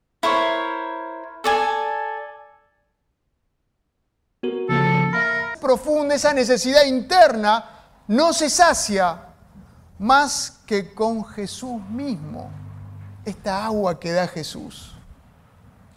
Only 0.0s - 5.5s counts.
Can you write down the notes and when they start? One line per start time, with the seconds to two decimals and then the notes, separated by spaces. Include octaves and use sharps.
0.23 E4 A#4 C5 C#5
1.44 A4 D5 G#5
4.43 B3 F#4 A#4
4.69 C#3 F3 A#3 A4
5.13 A#4 E5 F5 B5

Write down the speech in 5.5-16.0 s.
profunda, esa necesidad interna no se sacia más que con Jesús mismo, esta agua que da Jesús.